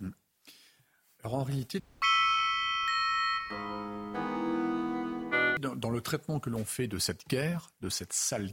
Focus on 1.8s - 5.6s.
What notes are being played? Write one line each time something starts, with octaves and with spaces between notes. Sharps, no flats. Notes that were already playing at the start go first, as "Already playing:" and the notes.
C#6 E6 B6 C#7 D#7 G7
A#6
G#2 F5 B5
D#3 E3 B3
B2 D4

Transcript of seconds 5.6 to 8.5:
dans, dans le traitement que l'on fait de cette guerre, de cette sale